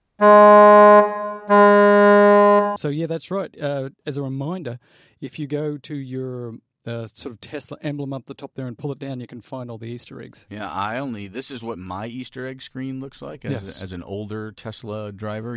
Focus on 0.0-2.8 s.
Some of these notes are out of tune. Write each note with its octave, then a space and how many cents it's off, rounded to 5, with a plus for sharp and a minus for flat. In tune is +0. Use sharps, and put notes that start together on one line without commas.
G#3 +5
G#3 -25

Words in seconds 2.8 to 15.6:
So yeah, that's right. Uh, as a reminder, if you go to your uh, sort of Tesla emblem up the top there and pull it down, you can find all the Easter eggs. Yeah, I only. This is what my Easter egg screen looks like as, Yes. as an older Tesla driver.